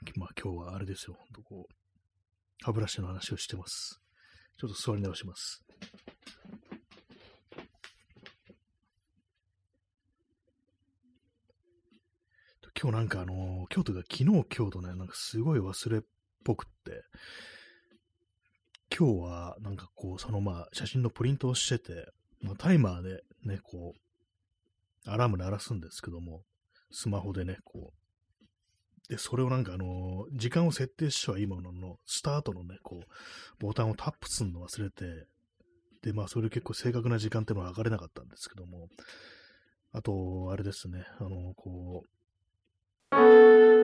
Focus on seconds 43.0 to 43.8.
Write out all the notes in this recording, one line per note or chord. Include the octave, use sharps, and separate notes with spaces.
C#4
B3 A4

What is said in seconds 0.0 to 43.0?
まあ今日はあれですよ。ほんとこう、歯ブラシの話をしてます。ちょっと座り直します。今日なんかあの、今日というか昨日今日とね、なんかすごい忘れっぽくって、今日はなんかこう、そのまあ写真のプリントをしてて、まあ、タイマーでね、こう、アラーム鳴らすんですけども、スマホでね、こう。で、それをなんかあの、時間を設定してはいいものの、スタートのね、こう、ボタンをタップするの忘れて、で、まあ、それ結構正確な時間っていうのは上がれなかったんですけども、あと、あれですね、あの、こう、